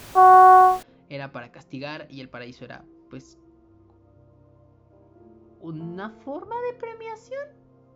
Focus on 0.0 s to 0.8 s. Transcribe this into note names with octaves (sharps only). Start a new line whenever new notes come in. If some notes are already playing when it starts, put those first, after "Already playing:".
F#4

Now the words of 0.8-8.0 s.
era para castigar y el paraíso era pues una forma de premiación.